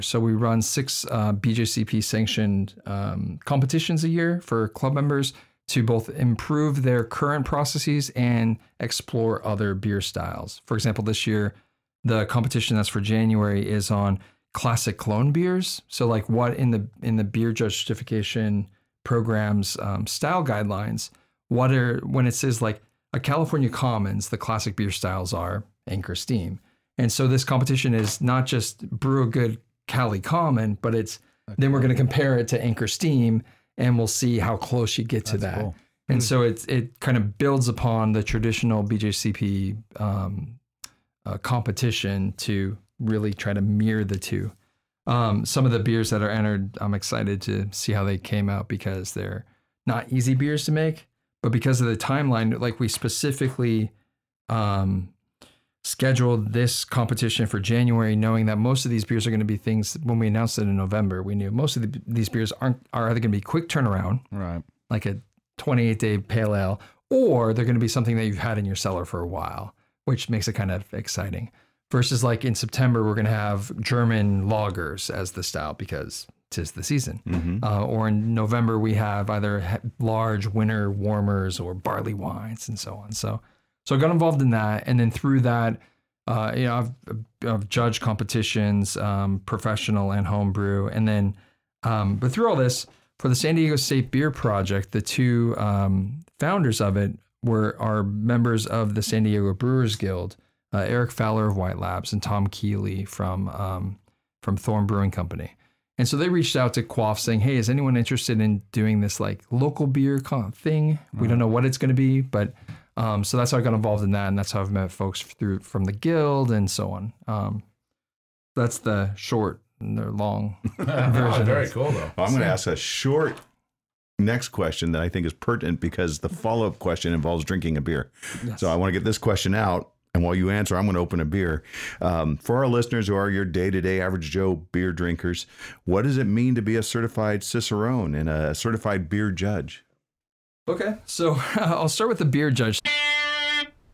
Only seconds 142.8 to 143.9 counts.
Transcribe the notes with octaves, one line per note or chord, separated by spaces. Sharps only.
D4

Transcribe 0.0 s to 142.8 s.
So we run six uh, BJCP sanctioned um, competitions a year for club members to both improve their current processes and explore other beer styles. For example, this year, the competition that's for January is on classic clone beers. So like what in the in the beer judge certification programs um, style guidelines, what are when it says like a California Commons, the classic beer styles are Anchor Steam. And so this competition is not just brew a good Cali Common, but it's then we're going to compare it to Anchor Steam and we'll see how close you get to that. cool. And so it's it kind of builds upon the traditional BJCP um, uh, competition to really try to mirror the two. Um, some of the beers that are entered, I'm excited to see how they came out because they're not easy beers to make, but because of the timeline, like we specifically um, scheduled this competition for January, knowing that most of these beers are going to be things. When we announced it in November, we knew most of the, these beers aren't are either going to be quick turnaround, right. like a 28 day pale ale, or they're going to be something that you've had in your cellar for a while, which makes it kind of exciting. Versus like in September, we're going to have German lagers as the style because tis the season. Uh, or in November, we have either large winter warmers or barley wines and so on. So, so I got involved in that, and then through that, uh, you know, I've, I've judged competitions, um, professional and homebrew, and then, um, but through all this, for the San Diego State Beer Project, the two um, founders of it were are members of the San Diego Brewers Guild, uh, Eric Fowler of White Labs and Tom Keeley from um, from Thorn Brewing Company. And so they reached out to Quaff saying, "Hey, is anyone interested in doing this like local beer con- thing? We don't know what it's going to be, but um, so that's how I got involved in that, and that's how I've met folks through from the guild and so on. Um, that's the short and the long version. Very cool though. Well, I'm going to ask a short next question that I think is pertinent because the follow up question involves drinking a beer. So I want to get this question out. And while you answer, I'm going to open a beer. Um, for our listeners who are your day to day average Joe beer drinkers, what does it mean to be a certified Cicerone and a certified beer judge? Okay, so I'll start with the beer judge.